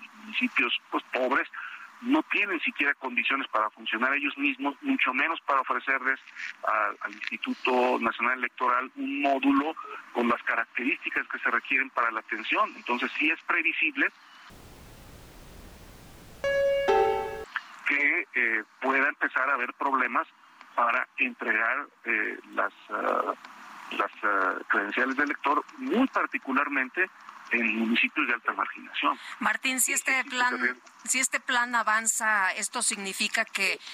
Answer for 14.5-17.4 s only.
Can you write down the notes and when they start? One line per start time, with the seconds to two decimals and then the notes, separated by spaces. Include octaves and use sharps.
16.44 C#5
16.88 G4 A4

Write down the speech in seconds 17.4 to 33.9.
que eh, pueda empezar a haber problemas para entregar eh, las... Uh, las uh, credenciales del elector, muy particularmente en municipios de alta marginación. Martín, si este plan, si este plan avanza, esto significa que